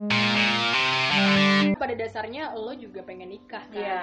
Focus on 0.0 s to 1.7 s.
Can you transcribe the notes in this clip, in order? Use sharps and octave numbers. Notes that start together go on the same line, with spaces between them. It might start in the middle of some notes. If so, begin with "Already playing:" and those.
Already playing: G#3
A#2
A#2
C3
D3 G3
C3
D3
D3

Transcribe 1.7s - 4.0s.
pada dasarnya lo juga pengen nikah kan Iya,